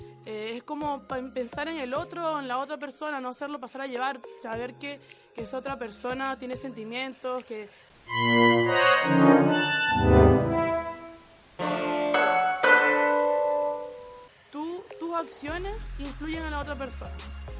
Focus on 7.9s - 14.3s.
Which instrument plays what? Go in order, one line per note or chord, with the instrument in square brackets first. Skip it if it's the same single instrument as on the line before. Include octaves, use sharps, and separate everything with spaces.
[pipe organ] A#2 B5 C6
C5 C#5 D#5 F#5 A#5
D3 D#3 F3 C#4 D#4
A5 F#6
D#2 G#2 C3 G3 B3
E4
[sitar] F3 A3 D4
[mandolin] C#5 F#5 E6
[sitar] D4 A4 C5 [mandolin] B4 F#6